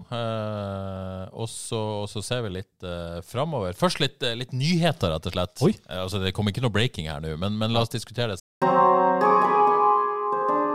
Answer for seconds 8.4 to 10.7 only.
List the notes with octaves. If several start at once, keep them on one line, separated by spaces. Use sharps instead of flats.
F#3 C4 C5 A#5
G#4 C#6 D6
B4 G#5
C6
C5
D4